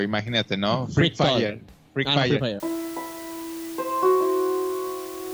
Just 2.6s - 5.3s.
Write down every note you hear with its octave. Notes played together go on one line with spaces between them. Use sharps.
E4
B5
C5
F#4
E4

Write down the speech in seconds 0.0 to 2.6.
imagínate, ¿no? Freak Freak Fire. Fire. Freak Ah, no, Fire. Free Fire,